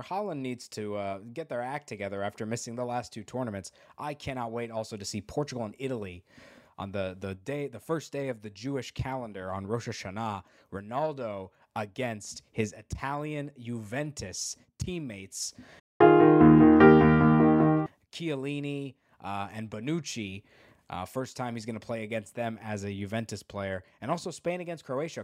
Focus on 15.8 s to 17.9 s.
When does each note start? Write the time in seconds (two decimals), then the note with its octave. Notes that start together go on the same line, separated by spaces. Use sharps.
16.00 D#3 F4 G#4
16.20 D#3
16.40 D#2
16.60 D#3
16.80 D#2 G4 A#4
17.00 D#2
17.20 D#2
17.40 D#3
17.60 D#3